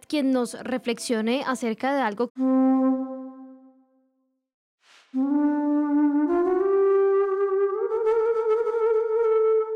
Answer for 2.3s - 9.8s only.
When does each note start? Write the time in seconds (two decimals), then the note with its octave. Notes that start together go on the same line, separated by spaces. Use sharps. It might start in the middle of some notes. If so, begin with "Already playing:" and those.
2.37 C4
5.14 C4
5.23 C#4
5.30 D4
6.27 F4
6.44 F#4
6.60 G4
7.74 A4
7.81 A#4
7.89 A4
7.97 A#4
8.04 A4
8.12 A#4
8.19 A4
8.26 A#4
8.34 A4
8.42 A#4
8.48 A4
8.56 A#4
8.65 A4
8.72 A#4
8.79 A4
8.86 A#4
8.93 A4
9.01 A#4
9.09 A4
9.16 A#4
9.24 A4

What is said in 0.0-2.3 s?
quien nos reflexione acerca de algo